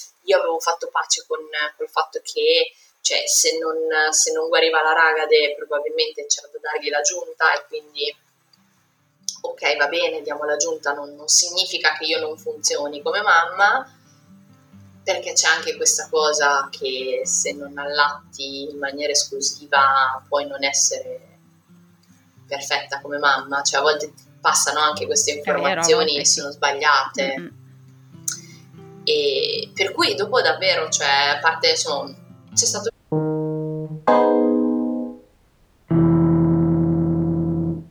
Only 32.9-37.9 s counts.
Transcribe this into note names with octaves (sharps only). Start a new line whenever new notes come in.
D#3
B3 D#4 G#4 C5
F1 E3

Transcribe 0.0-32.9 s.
io avevo fatto pace con col fatto che cioè, se, non, se non guariva la ragade probabilmente c'era da dargli la giunta e quindi ok va bene diamo la giunta non, non significa che io non funzioni come mamma perché c'è anche questa cosa che se non allatti in maniera esclusiva puoi non essere perfetta come mamma, cioè a volte passano anche queste informazioni e sono sbagliate. Mm-hmm. E per cui dopo davvero, cioè, a parte insomma, c'è stato